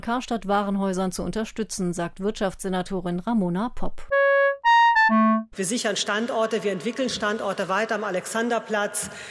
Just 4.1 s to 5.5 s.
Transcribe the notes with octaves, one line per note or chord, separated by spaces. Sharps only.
C#5
A#5
A5
A3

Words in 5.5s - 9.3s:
Wir sichern Standorte, wir entwickeln Standorte weiter am Alexanderplatz,